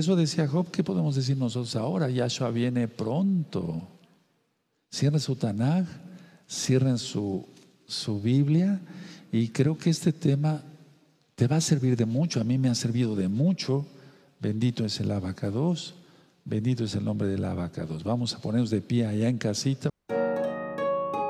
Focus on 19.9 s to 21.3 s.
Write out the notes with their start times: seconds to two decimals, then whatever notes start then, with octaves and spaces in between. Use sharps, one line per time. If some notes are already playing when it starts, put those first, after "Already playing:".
20.09 D#2 C#3 F#3 A#4
20.36 C#5
20.44 D#5
20.78 C#5
21.13 G#4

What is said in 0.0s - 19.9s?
eso decía Job, ¿qué podemos decir nosotros ahora? Yahshua viene pronto. Cierren su Tanaj, cierren su, su Biblia y creo que este tema te va a servir de mucho. A mí me ha servido de mucho Bendito es el abacados. Bendito es el nombre del abacados. Vamos a ponernos de pie allá en casita,